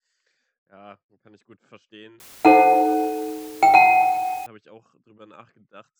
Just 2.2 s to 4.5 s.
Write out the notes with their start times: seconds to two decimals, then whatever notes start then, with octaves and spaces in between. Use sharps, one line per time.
2.45 D#4 A4 C5 F#5 A5
3.63 G5
3.74 F#5 A5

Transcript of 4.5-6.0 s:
Habe ich auch drüber nachgedacht.